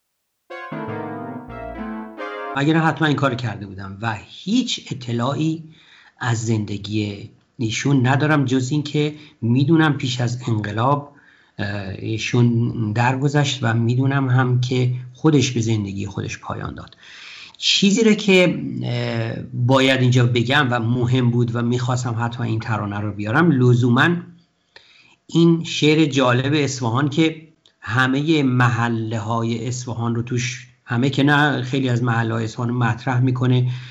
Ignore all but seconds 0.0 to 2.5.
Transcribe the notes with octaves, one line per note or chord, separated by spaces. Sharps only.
F4 C5 C#5 F#5
D#3 A3 A#3 C4 D4 E4
A2 C3 D#3 A#3 B3
A#1 A#3 E5
A3 B3 C4 E4
C#4 D#4 G#4 C5 D5 F5